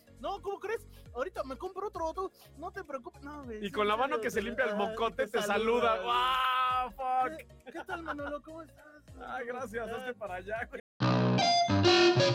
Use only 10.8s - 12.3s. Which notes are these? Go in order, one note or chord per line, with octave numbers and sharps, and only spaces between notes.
B1
F5 G5
G2
F4 F#5
B2 C#5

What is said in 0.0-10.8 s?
No, ¿cómo crees? Ahorita me compro otro, otro. No te preocupes. No, güey. Y sí, con la mano que se limpia el mocote te saluda. ¡Wow! ¡Fuck! ¿Qué, qué tal, Manolo? ¿Cómo estás? Ay, gracias. Ah, Hazte para allá, güey.